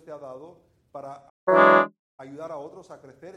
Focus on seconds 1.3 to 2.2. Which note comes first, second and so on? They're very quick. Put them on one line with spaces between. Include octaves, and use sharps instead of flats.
F#3 E3 D4 G#3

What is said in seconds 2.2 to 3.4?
ayudar a otros a crecer,